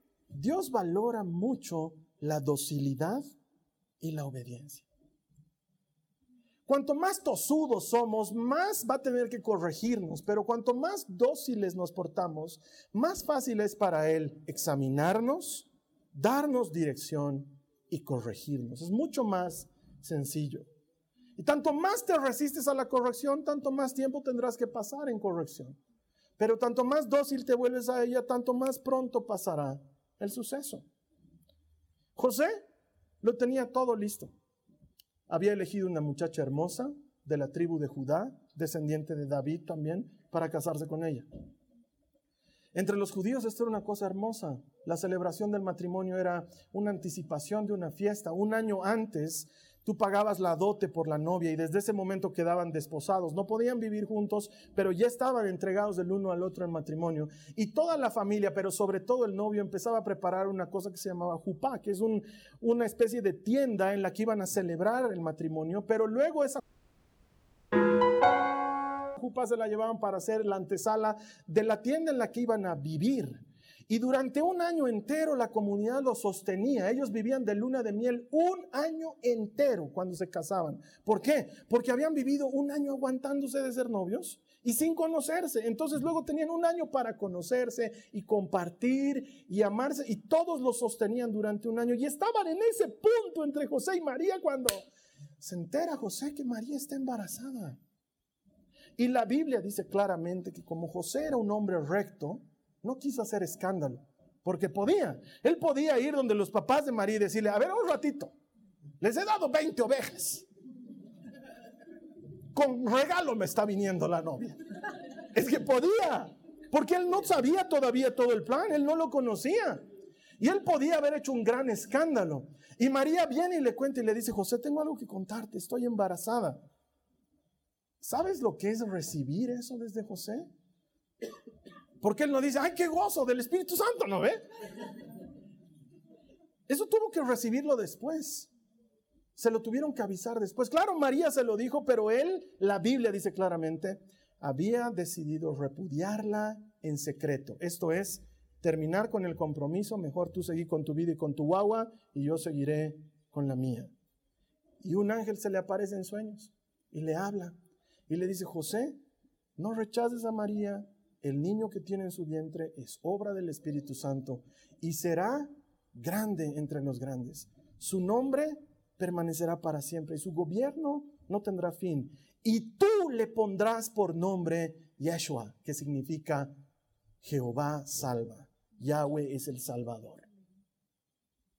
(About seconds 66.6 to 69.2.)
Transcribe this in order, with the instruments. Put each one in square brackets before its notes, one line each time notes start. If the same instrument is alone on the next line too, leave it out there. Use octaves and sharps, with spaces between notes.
[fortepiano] F3 G#3 [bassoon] B4
[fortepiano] B5
[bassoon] C#4 [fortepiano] C5 F#5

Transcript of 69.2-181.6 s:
jupá se la llevaban para hacer la antesala de la tienda en la que iban a vivir. Y durante un año entero la comunidad lo sostenía. Ellos vivían de luna de miel un año entero cuando se casaban. ¿Por qué? Porque habían vivido un año aguantándose de ser novios y sin conocerse. Entonces luego tenían un año para conocerse y compartir y amarse y todos lo sostenían durante un año. Y estaban en ese punto entre José y María cuando se entera José que María está embarazada. Y la Biblia dice claramente que como José era un hombre recto, no quiso hacer escándalo, porque podía. Él podía ir donde los papás de María y decirle, a ver, un ratito, les he dado 20 ovejas. Con regalo me está viniendo la novia. Es que podía, porque él no sabía todavía todo el plan, él no lo conocía. Y él podía haber hecho un gran escándalo. Y María viene y le cuenta y le dice, José, tengo algo que contarte, estoy embarazada. ¿Sabes lo que es recibir eso desde José? Porque él no dice, ay, qué gozo del Espíritu Santo, ¿no ve? Eso tuvo que recibirlo después. Se lo tuvieron que avisar después. Claro, María se lo dijo, pero él, la Biblia dice claramente, había decidido repudiarla en secreto. Esto es, terminar con el compromiso, mejor tú seguí con tu vida y con tu guagua y yo seguiré con la mía. Y un ángel se le aparece en sueños y le habla y le dice, José, no rechaces a María, el niño que tiene en su vientre es obra del Espíritu Santo y será grande entre los grandes. Su nombre permanecerá para siempre y su gobierno no tendrá fin. Y tú le pondrás por nombre Yeshua, que significa Jehová salva. Yahweh es el Salvador.